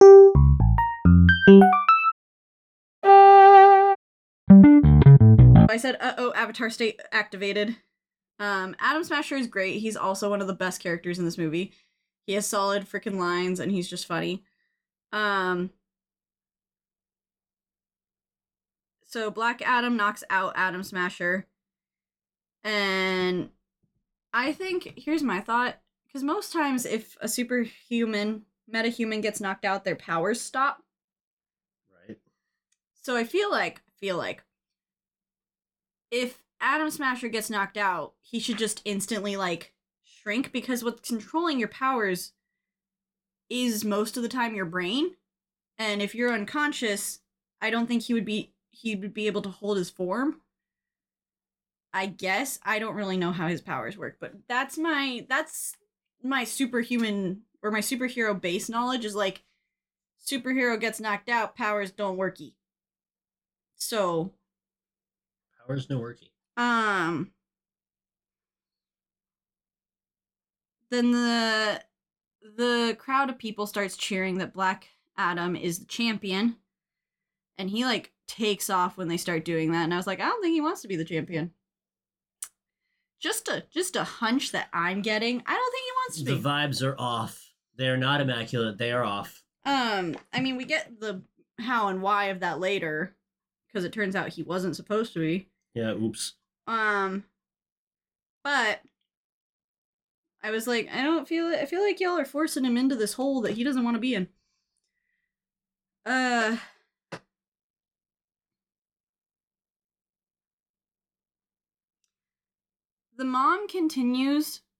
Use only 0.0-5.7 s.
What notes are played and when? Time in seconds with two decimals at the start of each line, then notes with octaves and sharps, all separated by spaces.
0.01 G4
0.35 C#2
0.60 A1
0.78 A#5
1.05 F2
1.29 G6
1.48 G3
1.61 F#5
1.73 D6
1.89 E6
3.05 G4
4.50 G3
4.64 D4
4.83 D2
5.06 C#3
5.20 A2
5.38 B1
5.55 A1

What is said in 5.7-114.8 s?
I said, "Uh oh, Avatar state activated." Um, Atom Smasher is great. He's also one of the best characters in this movie. He has solid freaking lines and he's just funny. Um, so Black Adam knocks out Atom Smasher. And I think here's my thought because most times if a superhuman metahuman gets knocked out, their powers stop. Right. So I feel like I feel like if Atom Smasher gets knocked out, he should just instantly like shrink because what's controlling your powers is most of the time your brain. And if you're unconscious, I don't think he would be he would be able to hold his form. I guess I don't really know how his powers work, but that's my that's my superhuman or my superhero base knowledge is like superhero gets knocked out, powers don't worky. So, Powers no working. um then the the crowd of people starts cheering that Black Adam is the champion. And he like takes off when they start doing that. And I was like, I don't think he wants to be the champion. Just a just a hunch that I'm getting. I don't think he wants to The be. The vibes are off. They are not immaculate. They are off. Um, I mean, we get the how and why of that later, because it turns out he wasn't supposed to be. Yeah. Oops. Um, but I was like, I don't feel it. I feel like y'all are forcing him into this hole that he doesn't want to be in. Uh. The mom continues